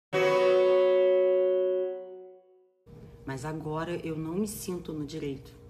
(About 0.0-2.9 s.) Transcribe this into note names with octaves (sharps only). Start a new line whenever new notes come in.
F#3 B3 F#4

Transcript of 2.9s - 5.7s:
Mas agora eu não me sinto no direito